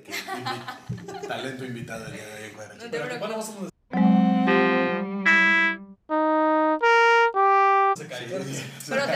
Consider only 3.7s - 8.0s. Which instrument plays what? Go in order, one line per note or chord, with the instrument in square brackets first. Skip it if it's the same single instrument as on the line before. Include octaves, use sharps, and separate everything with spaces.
[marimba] F#3 G#3 [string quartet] C4 F#5
[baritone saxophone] F3 [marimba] G4
[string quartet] G3
[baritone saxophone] E4
[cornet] D#4
A#4
G4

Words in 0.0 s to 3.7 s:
que talento invitado el día de hoy. No Pero aquí ponemos donde